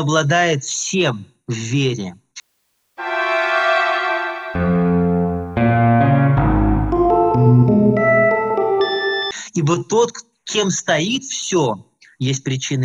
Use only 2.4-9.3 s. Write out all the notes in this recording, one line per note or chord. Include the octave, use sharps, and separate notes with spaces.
F4 F#4 E5 G5 A5 D6
F2
A#2
C#3
G#1
F4
A4
B2
G#3
E5
A4
G4
A6